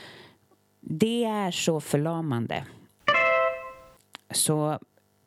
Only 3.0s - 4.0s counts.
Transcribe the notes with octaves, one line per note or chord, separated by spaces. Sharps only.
D5
C5 E5